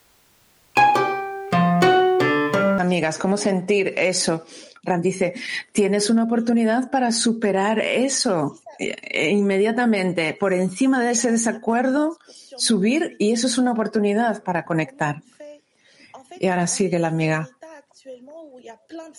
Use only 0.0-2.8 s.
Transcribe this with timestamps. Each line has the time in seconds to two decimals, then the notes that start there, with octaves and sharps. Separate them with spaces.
0.77 G#5
0.95 G4
1.52 F3
1.82 F#4
2.20 D3
2.54 G3